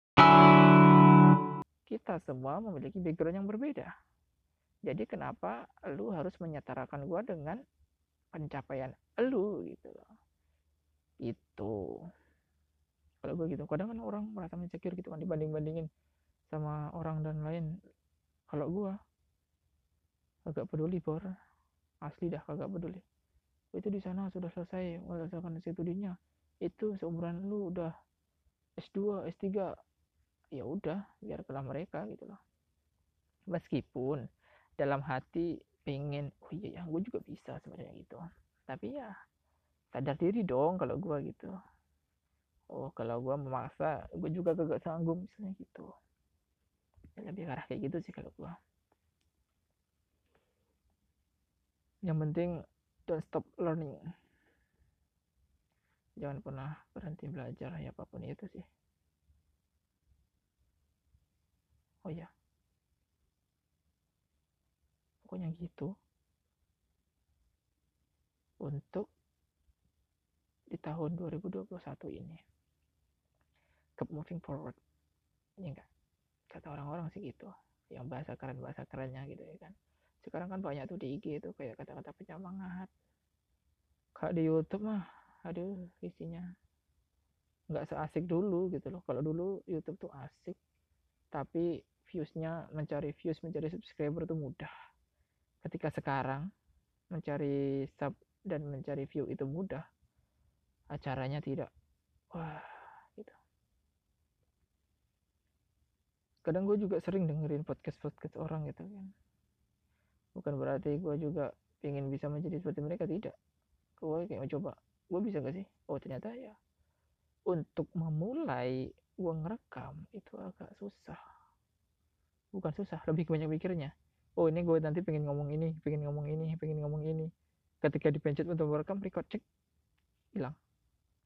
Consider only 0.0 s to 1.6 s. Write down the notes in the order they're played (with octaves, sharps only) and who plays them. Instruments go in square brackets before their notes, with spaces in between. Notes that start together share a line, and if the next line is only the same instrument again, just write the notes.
[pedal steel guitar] D3 F#3 E4 G#5 E6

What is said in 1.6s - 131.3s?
kita semua memiliki background yang berbeda. Jadi kenapa lu harus menyetarakan gue dengan pencapaian elu gitu loh. Itu kalau gue gitu. Kadang kan orang merasa insecure gitu kan dibanding bandingin sama orang dan lain. Kalau gue agak peduli bor. Asli dah kagak peduli. Itu di sana sudah selesai menyelesaikan studinya. Itu seumuran lu udah S2 S3 ya udah biar kelah mereka gitu loh. Meskipun dalam hati pengen oh iya ya gue juga bisa sebenarnya gitu. Tapi ya sadar diri dong kalau gue gitu oh kalau gue memaksa gue juga gak sanggup misalnya gitu. Ya, lebih arah kayak gitu sih kalau gue yang penting don't stop learning. Jangan pernah berhenti belajar ya apa pun itu sih. Oh ya pokoknya gitu. Untuk di tahun 2021 ini keep moving forward. Ini enggak kata orang-orang sih gitu. Yang bahasa keren bahasa kerennya gitu ya kan. Sekarang kan banyak tuh di IG itu kayak kata-kata penyemangat kalau di YouTube mah aduh isinya nggak seasik dulu gitu loh. Kalau dulu YouTube tuh asik tapi viewsnya mencari views mencari subscriber tuh mudah. Ketika sekarang mencari sub dan mencari view itu mudah. Acaranya tidak. Wah gitu kadang gue juga sering dengerin podcast podcast orang gitu kan. Bukan berarti gue juga ingin bisa menjadi seperti mereka tidak. Gue kayak mau coba gue bisa gak sih? Oh ternyata ya. Untuk memulai gue ngerekam itu agak susah. Bukan susah lebih banyak pikirnya oh ini gue nanti pengen ngomong ini pengen ngomong ini pengen ngomong ini. Ketika dipencet untuk merekam record cek hilang.